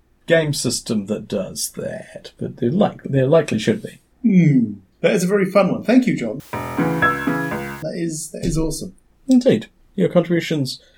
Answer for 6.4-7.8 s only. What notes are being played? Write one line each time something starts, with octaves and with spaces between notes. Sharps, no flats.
E1
D2 C#3 E3
C#2 E6 G#6
C#3 E3
C#2